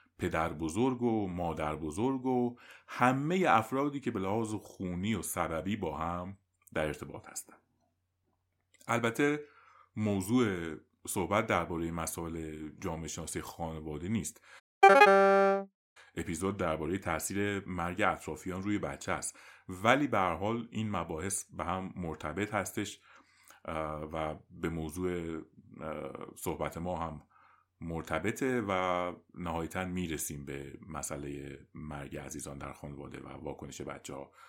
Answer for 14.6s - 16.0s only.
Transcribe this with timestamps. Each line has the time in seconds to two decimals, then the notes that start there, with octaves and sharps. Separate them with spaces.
14.83 G4
14.89 G3
14.94 C#4
15.00 G#4
15.06 G3